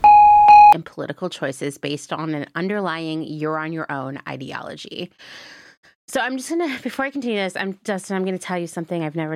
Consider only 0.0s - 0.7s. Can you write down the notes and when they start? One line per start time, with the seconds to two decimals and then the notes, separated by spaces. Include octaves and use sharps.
0.04 G#5
0.48 G#5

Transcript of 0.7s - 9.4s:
and political choices based on an underlying you're on your own ideology. So I'm just gonna before I continue this, I'm Dustin, I'm gonna tell you something I've never